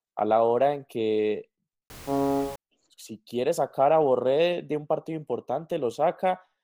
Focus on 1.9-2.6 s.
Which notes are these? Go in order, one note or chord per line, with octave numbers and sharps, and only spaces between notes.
C#3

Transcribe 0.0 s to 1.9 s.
a la hora en que